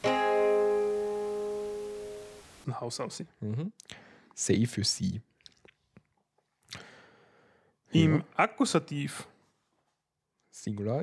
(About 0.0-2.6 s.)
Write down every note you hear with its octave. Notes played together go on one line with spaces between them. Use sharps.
G#3 C4 G#4